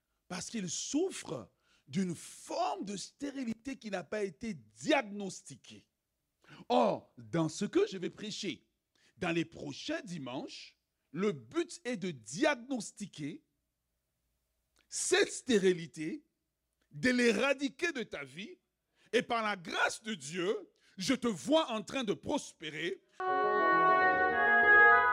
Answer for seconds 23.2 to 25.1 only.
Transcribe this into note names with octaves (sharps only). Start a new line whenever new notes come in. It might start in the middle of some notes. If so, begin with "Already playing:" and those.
Already playing: F#4
C#3
G#3
E3
E3
C#3
D#2
D#2
A#3 G#4
A#3
C#2 G#4
A#3
B4